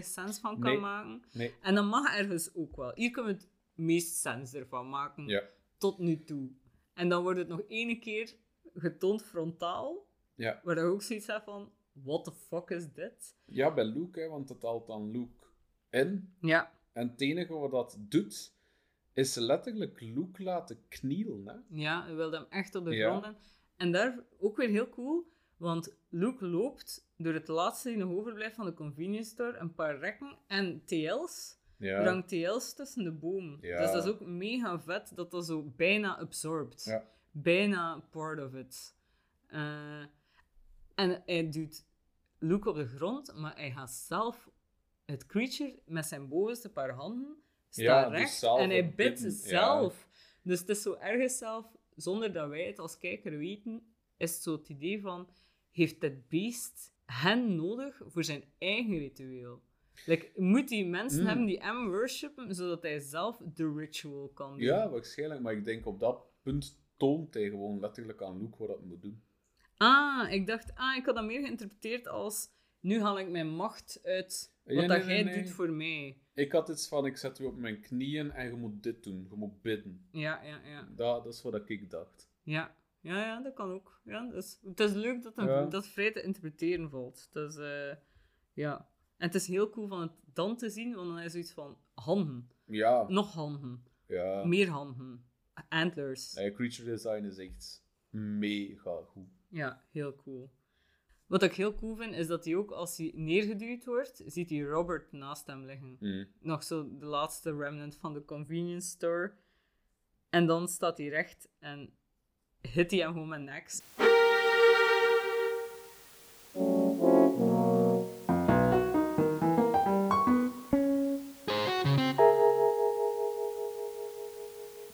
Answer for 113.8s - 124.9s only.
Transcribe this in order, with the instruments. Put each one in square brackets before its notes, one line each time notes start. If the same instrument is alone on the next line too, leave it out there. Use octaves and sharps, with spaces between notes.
[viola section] G4 A#4
[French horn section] F#3 G3 A3 C#4
F3 A3 C4 C#4 E4 F#4
B2 F#3 A#3
[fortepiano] F2
B1
F#4
D#4
D#3
E3
A#3
G5
G3
C#6
B3
[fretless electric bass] C#4
[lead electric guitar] G#4 C5
F#4
C#3
C4
[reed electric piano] G#4 A#4 E5 G#5 A#5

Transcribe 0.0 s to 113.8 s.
sens van kan Nee. maken. Nee. En dat mag ergens ook wel. Hier kunnen we het meest sens ervan maken, Ja. tot nu toe. En dan wordt het nog ene keer getoond frontaal, Ja. waar je ook zoiets hebt van, what the fuck is dit? ja, bij Luke, hè, want het haalt dan Luke in. Ja, En het enige wat dat doet, is letterlijk Luke laten knielen. Hè? Ja, hij wilde hem echt op de Ja. grond. En daar ook weer heel cool, want Luke loopt door het laatste die nog overblijft van de convenience store, een paar rekken en TL's. Ja. hangt TL's tussen de boom. Ja. Dus dat is ook mega vet dat dat zo bijna absorbed. Ja. Bijna part of it. Eh, en hij doet Luke op de grond, maar hij gaat zelf het creature met zijn bovenste paar handen staat Ja, dus recht zelf en hij bidt bidden, ja. zelf. Dus het is zo ergens zelf, zonder dat wij het als kijker weten, is het zo het idee van, heeft het beest hen nodig voor zijn eigen ritueel? Like, moet die mensen Mm. hebben die hem worshipen, zodat hij zelf de ritual kan doen? Ja, waarschijnlijk. Maar ik denk op dat punt toont hij gewoon letterlijk aan Luke wat dat moet doen. Ah, ik dacht, ah, ik had dat meer geïnterpreteerd als, nu haal ik mijn macht uit wat Ja, dat nee, jij nee. doet voor mij. Ik had iets van, ik zet u op mijn knieën en je moet dit doen. Je moet bidden. Ja, ja, ja. Dat, dat is wat ik dacht. Ja, ja, ja dat kan ook. Ja, dus, het is leuk dat, een, Ja. dat vrij te interpreteren valt. Dus, eh, ja. En het is heel cool van het dan te zien, want dan is zoiets van handen. Ja, Nog handen. ja. Meer handen. Antlers. Creature design is echt mega goed. Ja, heel cool. Wat ik heel cool vind, is dat hij ook, als hij neergeduwd wordt, ziet hij Robert naast hem liggen. Mm. Nog zo de laatste remnant van de convenience store. En dan staat hij recht en hit hij hem gewoon met niks.